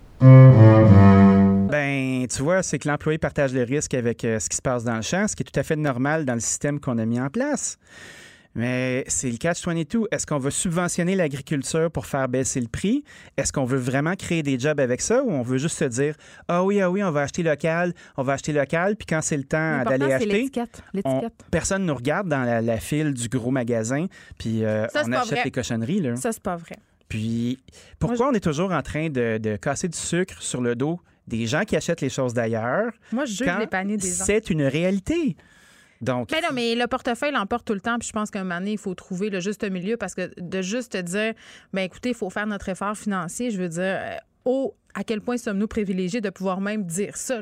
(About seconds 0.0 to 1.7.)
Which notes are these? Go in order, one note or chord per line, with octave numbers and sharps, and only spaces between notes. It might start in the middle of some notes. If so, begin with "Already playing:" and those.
C3
A2
G2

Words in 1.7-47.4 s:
Ben, tu vois, c'est que l'employé partage le risque avec euh, ce qui se passe dans le champ, ce qui est tout à fait normal dans le système qu'on a mis en place. Mais c'est le catch-22. Est-ce qu'on veut subventionner l'agriculture pour faire baisser le prix? Est-ce qu'on veut vraiment créer des jobs avec ça ou on veut juste se dire, ah oui, ah oui, on va acheter local, on va acheter local, puis quand c'est le temps d'aller acheter, on- personne nous regarde dans la, la file du gros magasin, puis euh, Ça, on achète des cochonneries. Là. Ça, c'est pas vrai. Puis, pourquoi on est toujours en train de, de casser du sucre sur le dos des gens qui achètent les choses d'ailleurs? Moi, je juge les paniers des gens. C'est une réalité? Donc, Mais non, mais le portefeuille l'emporte tout le temps. Puis je pense qu'à un moment donné, il faut trouver le juste milieu parce que de juste te dire, ben écoutez, il faut faire notre effort financier, je veux dire, euh, oh, à quel point sommes-nous privilégiés de pouvoir même dire ça?